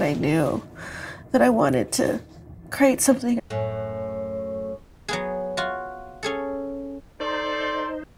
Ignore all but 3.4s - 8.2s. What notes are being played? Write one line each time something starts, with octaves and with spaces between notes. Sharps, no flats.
F#2 A2
F#3 B3 G#4
F4 F#4
C#4 G#4 A4
D#4 A4 C5 D5 C6